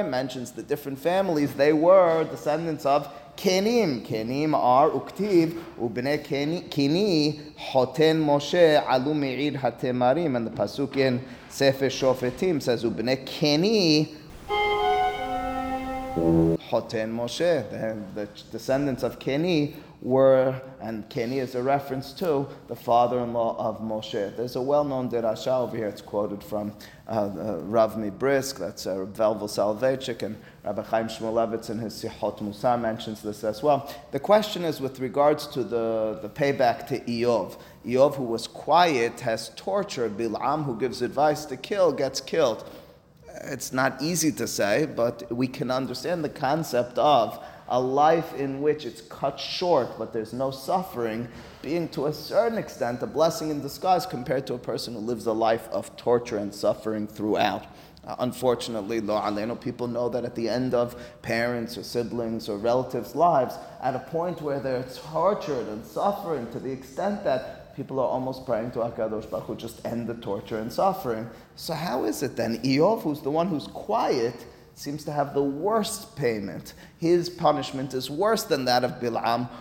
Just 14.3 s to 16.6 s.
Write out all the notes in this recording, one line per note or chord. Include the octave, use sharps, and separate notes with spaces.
G#4 C6
F#5
C4
E2